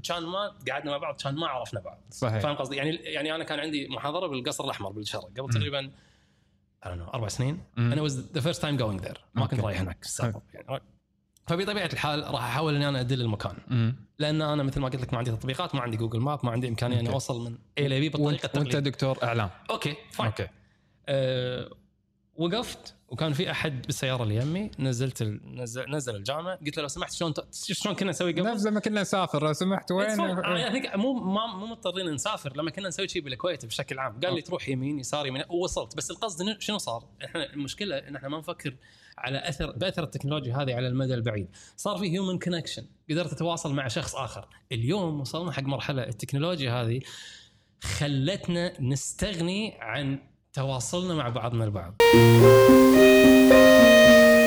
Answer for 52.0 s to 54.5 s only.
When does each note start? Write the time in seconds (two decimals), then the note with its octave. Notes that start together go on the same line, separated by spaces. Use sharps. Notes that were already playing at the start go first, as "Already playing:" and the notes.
Already playing: A#4
52.13 A#2
52.40 G4 C5
52.68 C4
52.95 G4 D#5
53.24 C4
53.50 C5 D#5
53.78 A#3
54.06 A#3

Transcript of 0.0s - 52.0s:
كان ما قعدنا مع بعض كان ما عرفنا بعض. صحيح. فاهم قصدي؟ يعني يعني أنا كان عندي محاضرة بالقصر الأحمر بالشرق قبل تقريبا أربع سنين. أنا was the first time going there ما كنت. رايح هناك. السابق يعني فبطبيعة الحال راح أحاول إني أنا أدل المكان. مم. لأن أنا مثل ما قلت لك ما عندي تطبيقات ما عندي Google Map ما عندي إمكانية إني. أوصل من A ل B بالطريقة وأنت, وانت دكتور أعلام. okay fine okay. أه وقفت. وكان في أحد بالسيارة اللي يمي نزلت ال... نزل نزل الجامعة قلت له لو سمحت شلون ت... شلون كنا نسوي قبل؟ نفس لما كنا نسافر لو سمحت وين؟ يعني مو ما مو مضطرين نسافر لما كنا نسوي شيء بالكويت بشكل عام. قال لي تروح يمين يسار يمين ووصلت. بس القصد شنو صار؟ إحنا المشكلة إن إحنا ما نفكر على اثر بأثر التكنولوجيا هذه على المدى البعيد، صار في هيومن كونكشن، قدرت تتواصل مع شخص آخر، اليوم وصلنا حق مرحلة التكنولوجيا هذه خلتنا نستغني عن تواصلنا مع بعضنا البعض.